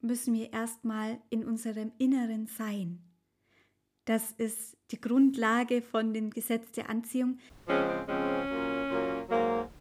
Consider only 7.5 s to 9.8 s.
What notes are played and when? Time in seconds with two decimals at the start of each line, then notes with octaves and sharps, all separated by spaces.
7.68 C#3 F3 G#3 C4 C#4
7.89 C4
8.08 C#3 F3 G#3 C4 C#4
8.49 A#2 F#3 A#3
8.88 A#2 F#3 A#3
9.29 G#2 F#3 A#3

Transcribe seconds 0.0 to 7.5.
müssen wir erstmal in unserem Inneren sein. Das ist die Grundlage von dem Gesetz der Anziehung.